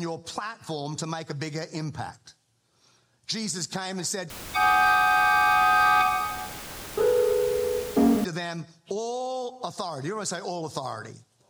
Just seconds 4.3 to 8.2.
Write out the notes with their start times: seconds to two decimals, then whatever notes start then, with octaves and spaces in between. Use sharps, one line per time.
4.55 F#5 G#5 D6 D#6 G6
6.97 G#4 A4 B4
7.97 G#3 A#3 C#4 G#4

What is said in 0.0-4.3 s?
your platform to make a bigger impact. Jesus came and said